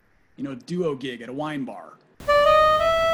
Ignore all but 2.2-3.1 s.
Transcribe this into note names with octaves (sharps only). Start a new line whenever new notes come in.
D5
D#5
E5